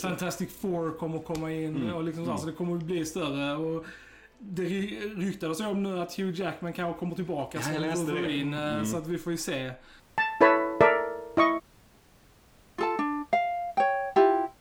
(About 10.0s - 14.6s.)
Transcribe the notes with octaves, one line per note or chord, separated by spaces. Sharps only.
A5
E4 A4 B4 C#5 A5 B5
A4 A#4 D5 E5
E4 D#5 C#6
F4 A4 A5
D4
F5
C#5 G5
E4 F4 G4